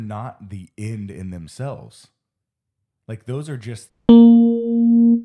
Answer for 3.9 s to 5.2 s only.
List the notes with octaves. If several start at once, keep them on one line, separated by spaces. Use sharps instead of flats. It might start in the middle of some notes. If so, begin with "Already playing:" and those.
A#3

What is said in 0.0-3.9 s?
not the end in themselves like those are just